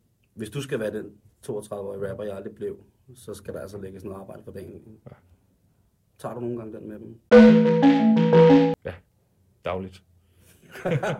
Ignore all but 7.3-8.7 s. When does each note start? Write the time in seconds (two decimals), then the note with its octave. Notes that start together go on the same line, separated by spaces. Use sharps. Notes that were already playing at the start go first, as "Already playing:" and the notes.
7.31 A3 B4
7.48 E3
7.65 E3
7.83 C#4
7.99 A3
8.16 E3
8.33 E3
8.50 C#4